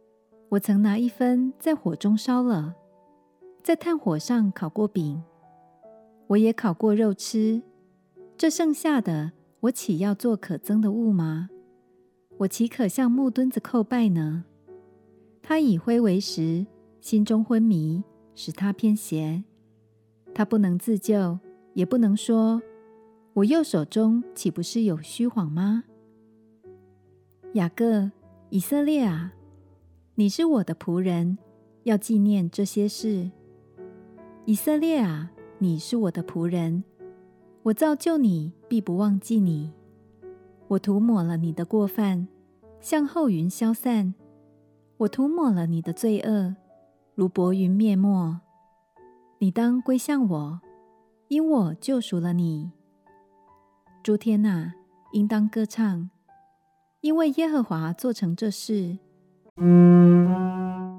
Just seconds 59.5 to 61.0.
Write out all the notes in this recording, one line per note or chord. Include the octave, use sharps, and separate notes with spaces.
F3
F#3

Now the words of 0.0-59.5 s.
：“我曾拿一分在火中烧了，在炭火上烤过饼，我也烤过肉吃。这剩下的，我岂要做可憎的物吗？我岂可向木墩子叩拜呢？他以灰为食，心中昏迷，使他偏邪。他不能自救，也不能说：我右手中岂不是有虚谎吗？”雅各，以色列啊，你是我的仆人，要纪念这些事。以色列啊，你是我的仆人，我造就你，必不忘记你。我涂抹了你的过犯，像后云消散；我涂抹了你的罪恶，如薄云灭没。你当归向我，因我救赎了你。诸天哪，应当歌唱，因为耶和华做成这事。